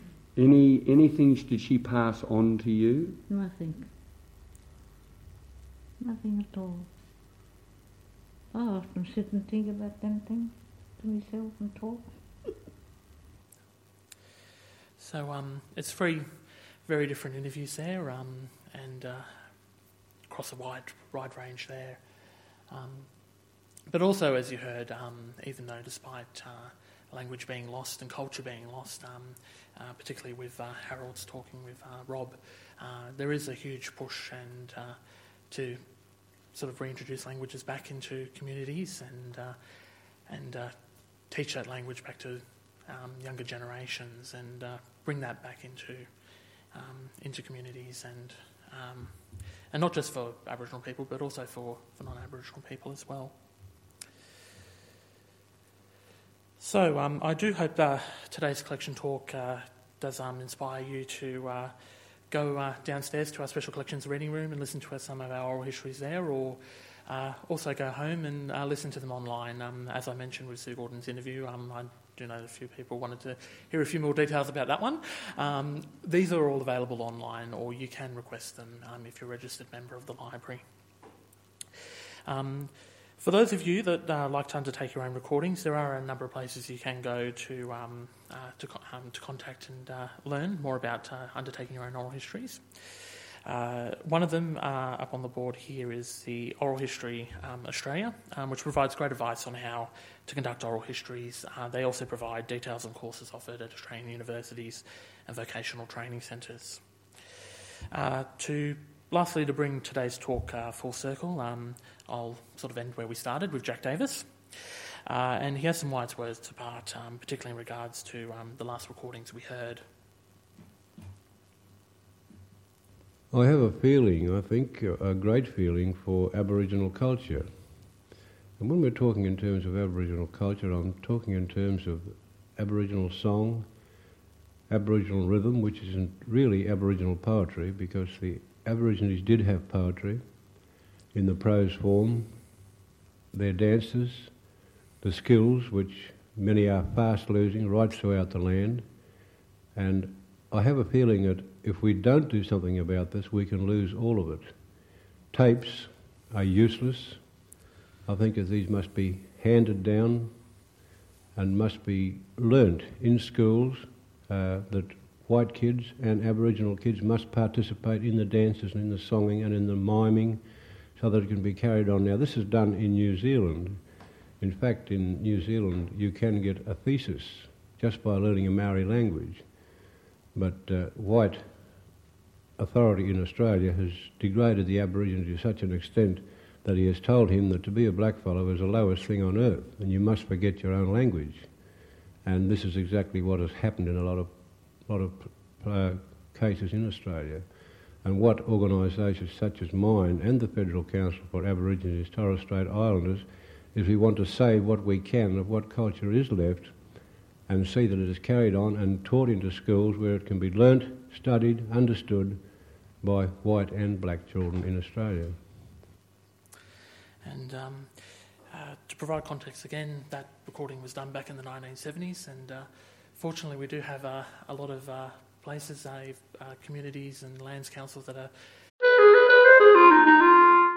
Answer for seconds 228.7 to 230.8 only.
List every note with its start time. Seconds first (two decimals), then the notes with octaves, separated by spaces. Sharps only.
228.83 B4
228.99 G#4
229.14 B4
229.29 B4
229.45 C5
229.60 G#4
229.75 F4
229.91 D#4
230.06 D#4
230.21 F4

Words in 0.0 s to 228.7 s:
Any any things did she pass on to you? Nothing. Nothing at all. I often sit and think about them things to myself and talk. So um, it's three very different interviews there, um, and uh, across a wide wide range there. Um, but also, as you heard, um, even though despite uh, language being lost and culture being lost, um, uh, particularly with uh, Harold's talking with uh, Rob, uh, there is a huge push and to sort of reintroduce languages back into communities and and teach that language back to um, younger generations and bring that back into um, into communities and um, and not just for Aboriginal people, but also for, for non-Aboriginal people as well. So um, I do hope uh, today's collection talk uh, does um, inspire you to uh, go uh, downstairs to our special collections reading room and listen to some of our oral histories there, or uh, also go home and uh, listen to them online. Um, as I mentioned with Sue Gordon's interview, um, I do know a few people wanted to hear a few more details about that one. Um, these are all available online, or you can request them um, if you're a registered member of the library. Um, for those of you that uh, like to undertake your own recordings, there are a number of places you can go to um, uh, to, um, to, contact and uh, learn more about uh, undertaking your own oral histories. Uh, one of them uh, up on the board here is the Oral History um, Australia, um, which provides great advice on how to conduct oral histories. Uh, they also provide details on courses offered at Australian universities and vocational training centres. Uh, to lastly, to bring today's talk uh, full circle, um, I'll sort of end where we started with Jack Davis. Uh, and he has some wise words to part, um, particularly in regards to um, the last recordings we heard. I have a feeling, I think, a great feeling for Aboriginal culture. And when we're talking in terms of Aboriginal culture, I'm talking in terms of Aboriginal song, Aboriginal rhythm, which isn't really Aboriginal poetry because the Aborigines did have poetry in the prose form, their dances, the skills, which many are fast losing right throughout the land, and I have a feeling that if we don't do something about this, we can lose all of it. Tapes are useless. I think that these must be handed down and must be learnt in schools uh, that white kids and Aboriginal kids must participate in the dances and in the songing and in the miming so that it can be carried on. Now, this is done in New Zealand. In fact, in New Zealand, you can get a thesis just by learning a Maori language. But uh, white authority in Australia has degraded the Aborigine to such an extent that he has told him that to be a blackfellow is the lowest thing on earth and you must forget your own language. And this is exactly what has happened in a lot of, lot of uh, cases in Australia. And what organisations such as mine and the Federal Council for Aborigines Torres Strait Islanders is we want to save what we can of what culture is left and see that it is carried on and taught into schools where it can be learnt, studied, understood by white and black children in Australia. And um, uh, to provide context again, that recording was done back in the 1970s, and uh, fortunately, we do have uh, a lot of uh, places, uh, uh, communities, and lands councils that